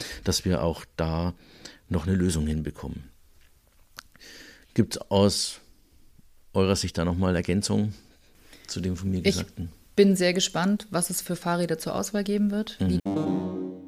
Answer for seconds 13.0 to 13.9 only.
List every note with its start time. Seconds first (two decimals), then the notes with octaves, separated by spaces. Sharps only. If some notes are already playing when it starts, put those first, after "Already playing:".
13.05 G2
13.16 D#3
13.26 F#2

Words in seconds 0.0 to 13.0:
dass wir auch da noch eine Lösung hinbekommen. Gibt es aus eurer Sicht da nochmal Ergänzungen zu dem von mir Gesagten? Bin sehr gespannt, was es für Fahrräder zur Auswahl geben wird, wie Mhm.